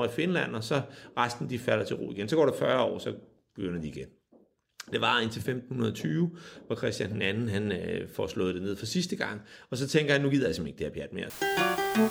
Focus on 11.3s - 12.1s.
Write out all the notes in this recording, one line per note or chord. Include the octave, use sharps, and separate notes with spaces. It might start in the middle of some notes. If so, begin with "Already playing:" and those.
G4
F#3 F4 D5
G4
B2 A3